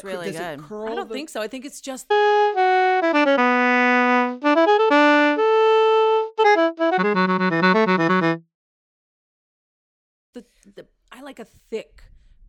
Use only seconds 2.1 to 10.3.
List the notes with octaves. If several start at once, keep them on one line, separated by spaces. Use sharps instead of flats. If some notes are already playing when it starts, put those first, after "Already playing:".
Already playing: G#4
F#4
E4
D4
C#4
B3
D4
E4
G#4
A4
D4
A4
A4
G#4
E4
E4
F#4
F#3
G#3
F#3
F#3
F#3
E3
F#3
A3
F#3
E3
F#3
E3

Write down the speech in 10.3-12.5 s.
the, the I like a thick.